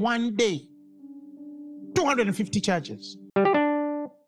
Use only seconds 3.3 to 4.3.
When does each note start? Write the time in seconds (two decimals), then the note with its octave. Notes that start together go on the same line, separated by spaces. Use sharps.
3.36 G3
3.45 G4
3.54 D4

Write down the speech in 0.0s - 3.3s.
one day. 250 churches